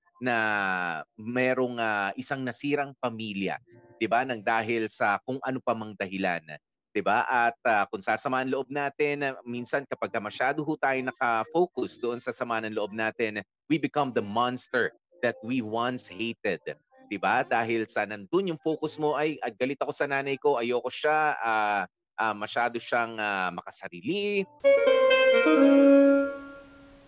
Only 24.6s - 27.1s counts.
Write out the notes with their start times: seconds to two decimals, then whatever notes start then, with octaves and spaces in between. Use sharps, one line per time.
24.65 C#5
24.77 A#4
24.87 C5
25.10 C5
25.33 A#4
25.46 D#4
25.56 C#4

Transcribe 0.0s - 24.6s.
na merong uh, isang nasirang pamilya, 'di ba? Nang dahil sa kung ano pa mang dahilan. 'Di ba? At uh, kung sasamaan loob natin, uh, minsan kapag masyado ho tayo naka-focus doon sa sama ng loob natin, we become the monster that we once hated. 'Di ba? Dahil sa nandun yung focus mo ay ah, galit ako sa nanay ko, ayoko siya, uh, uh, masyado siyang uh, makasarili,